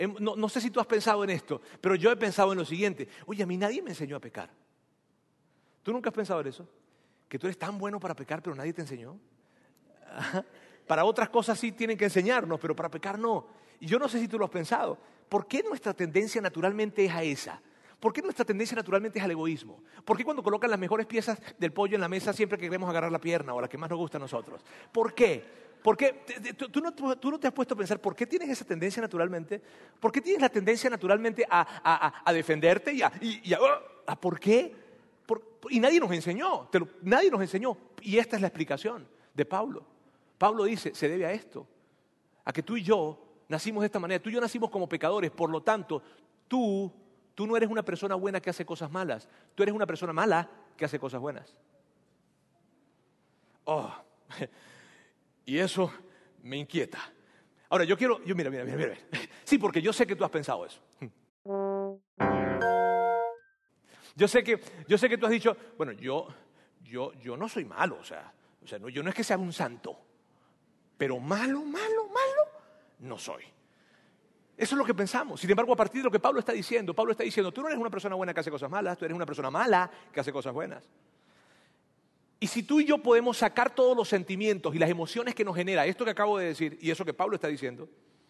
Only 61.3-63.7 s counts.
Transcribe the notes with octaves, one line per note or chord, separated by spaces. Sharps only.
G3
C#2 G2 C3 F#3 G5
A#4 F5 G6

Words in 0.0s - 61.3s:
no, no sé si tú has pensado en esto, pero yo he pensado en lo siguiente. Oye, a mí nadie me enseñó a pecar. ¿Tú nunca has pensado en eso? Que tú eres tan bueno para pecar, pero nadie te enseñó. Para otras cosas sí tienen que enseñarnos, pero para pecar no. Y yo no sé si tú lo has pensado. ¿Por qué nuestra tendencia naturalmente es a esa? ¿Por qué nuestra tendencia naturalmente es al egoísmo? ¿Por qué cuando colocan las mejores piezas del pollo en la mesa siempre queremos agarrar la pierna o la que más nos gusta a nosotros? ¿Por qué? ¿Por qué? ¿Tú, no, te has puesto a pensar por qué tienes esa tendencia naturalmente? ¿Por qué tienes la tendencia naturalmente a, defenderte y a... a, ¿Por qué? y nadie nos enseñó, nadie nos enseñó. Y esta es la explicación de Pablo. Pablo dice, se debe a esto, a que tú y yo nacimos de esta manera, tú y yo nacimos como pecadores, por lo tanto, tú Tú no eres una persona buena que hace cosas malas, tú eres una persona mala que hace cosas buenas. Oh, y eso me inquieta. Ahora, yo quiero, yo mira, mira, mira, mira. Sí, porque yo sé que tú has pensado eso.